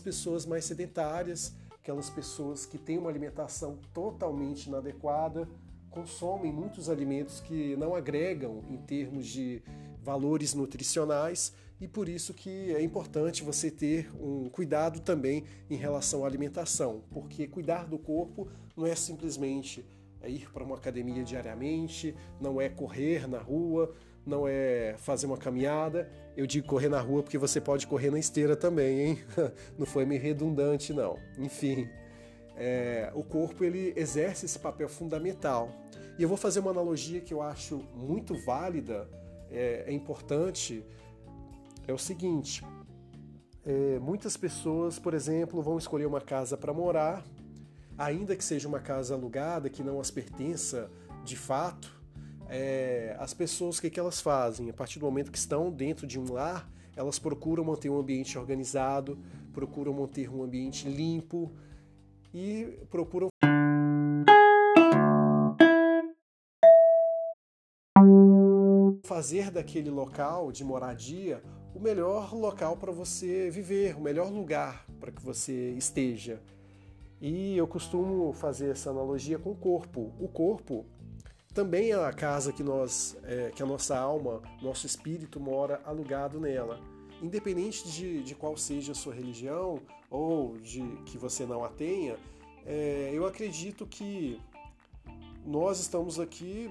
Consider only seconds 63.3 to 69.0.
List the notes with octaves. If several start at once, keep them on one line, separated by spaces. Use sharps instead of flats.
D3
G#4
E4
D2
E4
E5
G3